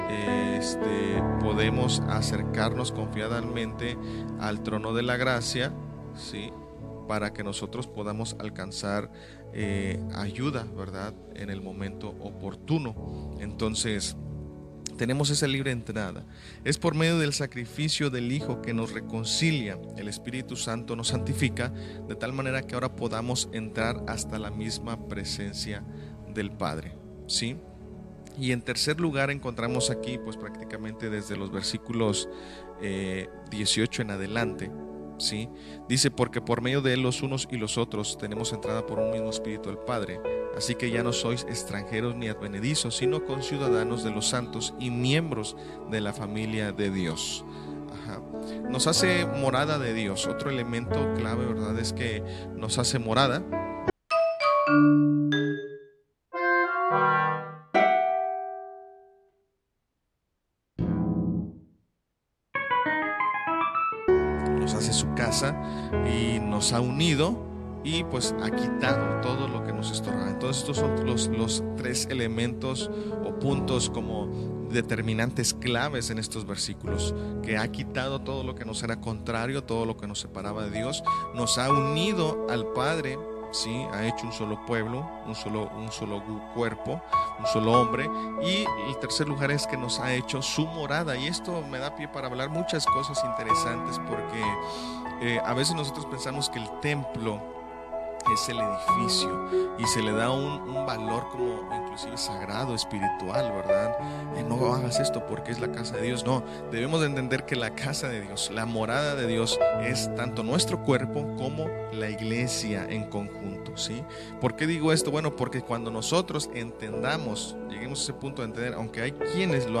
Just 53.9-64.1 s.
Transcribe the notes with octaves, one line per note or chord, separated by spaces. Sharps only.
E5 D#6
D5 C#6 D#6
D3 D4
G#4
F4 C5
F#4 F5
B2 D#3 G3
G4 E5 F#5
A#1 E2 G#2
C#5
B4
D#4
G#4
C6
G#5
E4
D6
E6
A4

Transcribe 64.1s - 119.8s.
nos hace su casa y nos ha unido y pues ha quitado todo lo que nos estorba. Entonces estos son los tres elementos o puntos como determinantes claves en estos versículos, que ha quitado todo lo que nos era contrario, todo lo que nos separaba de Dios, nos ha unido al Padre, sí, ha hecho un solo pueblo, un solo, un solo cuerpo, un solo hombre, y el tercer lugar es que nos ha hecho su morada, y esto me da pie para hablar muchas cosas interesantes, porque eh, a veces nosotros pensamos que el templo es el edificio y se le da un, valor como inclusive sagrado, espiritual, ¿verdad? Eh, no hagas esto porque es la casa de Dios. No, debemos de entender que la casa de Dios, la morada de Dios es tanto nuestro cuerpo como la iglesia en conjunto, ¿sí? ¿Por qué digo esto? Bueno, porque cuando nosotros entendamos, lleguemos a ese punto de entender, aunque hay quienes lo